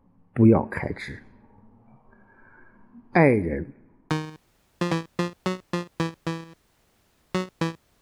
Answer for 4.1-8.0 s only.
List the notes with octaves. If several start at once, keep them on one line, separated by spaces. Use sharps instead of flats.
D#3
F3
E3
F3
F#3
F3
E3
E3
F#3
E3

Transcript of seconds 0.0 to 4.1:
不要开支。爱人